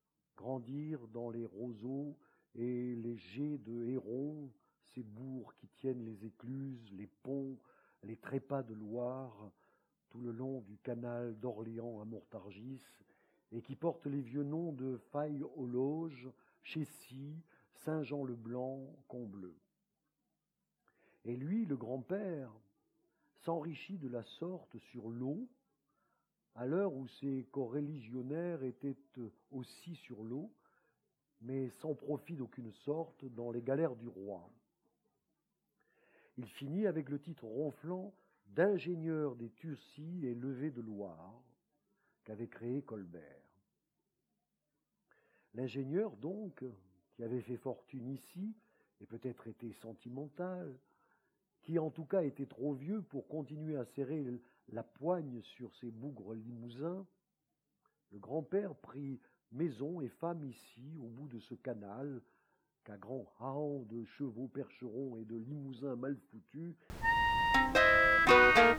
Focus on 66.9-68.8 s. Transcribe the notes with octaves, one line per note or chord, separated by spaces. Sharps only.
A#5
C4
E4 C5 D#5 E5
B3 D#4 F#4 B4
A3 A#3 A#4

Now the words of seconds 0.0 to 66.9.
grandir dans les roseaux et les jets de hérons ces bourgs qui tiennent les écluses, les ponts, les trépas de Loire, tout le long du canal d'Orléans à Mortargis, et qui portent les vieux noms de Faille aux Loges, Chessy, Saint-Jean-le-Blanc, Combleu. Et lui, le grand-père, s'enrichit de la sorte sur l'eau, à l'heure où ses coreligionnaires étaient aussi sur l'eau, mais sans profit d'aucune sorte dans les galères du roi il finit avec le titre ronflant d'ingénieur des Turcis et levées de Loire qu'avait créé Colbert. L'ingénieur, donc, qui avait fait fortune ici, et peut-être été sentimental, qui en tout cas était trop vieux pour continuer à serrer la poigne sur ses bougres limousins, le grand-père prit maison et femme ici, au bout de ce canal, qu'à grand haon de chevaux percherons et de limousins mal foutus,